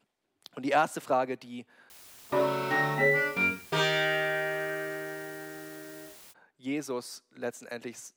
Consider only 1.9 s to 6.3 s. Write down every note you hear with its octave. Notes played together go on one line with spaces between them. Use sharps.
C#3 F#3 A3 F#4 D5 E5 B5
D3 G5 A#6
B3 G#4 C#5 B6
D4
F#2 A#3 D7
D#3 D#4 G4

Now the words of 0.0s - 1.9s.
Und die erste Frage, die